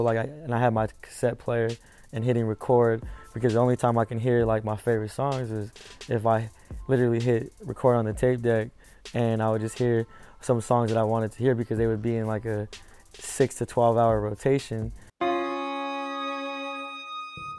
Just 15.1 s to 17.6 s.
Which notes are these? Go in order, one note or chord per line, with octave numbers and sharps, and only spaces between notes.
C#4 F4 D#6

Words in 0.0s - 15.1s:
Like, I, and I had my cassette player and hitting record because the only time I can hear like my favorite songs is if I literally hit record on the tape deck, and I would just hear some songs that I wanted to hear because they would be in like a six to 12 hour rotation.